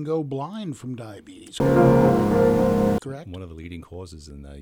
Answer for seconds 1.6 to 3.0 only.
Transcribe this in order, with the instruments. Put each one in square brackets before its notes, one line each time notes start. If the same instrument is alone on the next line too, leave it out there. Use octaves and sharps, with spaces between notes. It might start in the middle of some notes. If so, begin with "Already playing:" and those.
Already playing: [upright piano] C#2 C#3 F3 A#3 F4
C#3 F3 A#3 F4
G#2
F3 A#3 F4 A#4
G#2